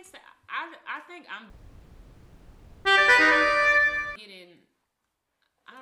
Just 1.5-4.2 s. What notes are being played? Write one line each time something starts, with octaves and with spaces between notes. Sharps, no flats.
G4
D5
B4
D#4
D5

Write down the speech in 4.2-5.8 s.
getting I